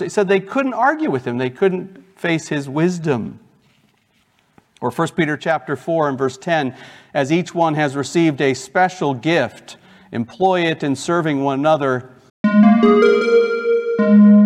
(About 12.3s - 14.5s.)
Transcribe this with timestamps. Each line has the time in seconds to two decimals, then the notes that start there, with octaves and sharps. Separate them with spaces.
12.44 G#3
12.63 A#3
12.83 G#4
13.02 A#4
13.21 A#4
13.99 G#3